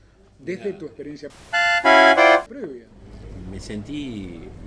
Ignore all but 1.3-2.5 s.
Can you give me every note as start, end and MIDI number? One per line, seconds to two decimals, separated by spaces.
1.53 1.78 77
1.53 1.78 81
1.53 1.78 90
1.85 2.12 61
1.85 2.12 64
1.85 2.12 66
1.85 2.12 77
1.85 2.12 80
1.85 2.12 83
2.17 2.35 64
2.17 2.35 65
2.17 2.35 72
2.17 2.35 74
2.17 2.35 78
2.17 2.35 79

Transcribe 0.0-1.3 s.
desde Mira. tu experiencia